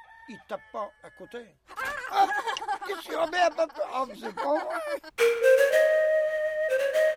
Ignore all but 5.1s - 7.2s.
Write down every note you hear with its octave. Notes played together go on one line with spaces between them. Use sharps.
A#4
C5
C#5
D#5
C5
C#5
D#5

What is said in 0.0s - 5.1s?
il tape pas à côté. Ah, Qu'est-ce qu'il remet à Ah, mais c'est pas vrai